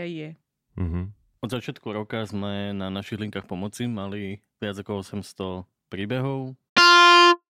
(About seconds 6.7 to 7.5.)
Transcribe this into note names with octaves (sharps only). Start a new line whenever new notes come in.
F4